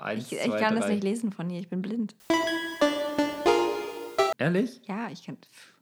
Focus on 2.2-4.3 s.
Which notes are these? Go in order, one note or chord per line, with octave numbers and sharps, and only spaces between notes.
E4 B5
G#6
D4 D5
D4
F4 G#4 A#4
G4 E5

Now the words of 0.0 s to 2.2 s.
Eins, Ich, zwei, ich kann drei. das nicht lesen von hier, ich bin blind.